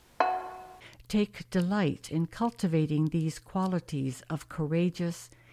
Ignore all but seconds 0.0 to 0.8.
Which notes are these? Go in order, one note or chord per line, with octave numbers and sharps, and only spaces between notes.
F#4